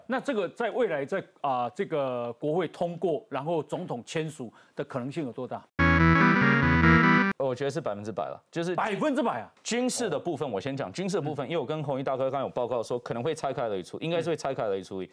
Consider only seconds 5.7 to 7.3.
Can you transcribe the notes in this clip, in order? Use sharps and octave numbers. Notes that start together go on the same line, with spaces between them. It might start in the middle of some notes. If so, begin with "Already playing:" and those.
E2 C#4
E3
C#4
G3 B3
B3
C#3 A#3
E2 B3
E3 A#3
G3 B3